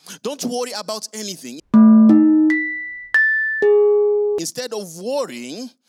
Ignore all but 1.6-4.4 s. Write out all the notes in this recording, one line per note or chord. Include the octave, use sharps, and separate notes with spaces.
A3
D#4
B6
A6
G#4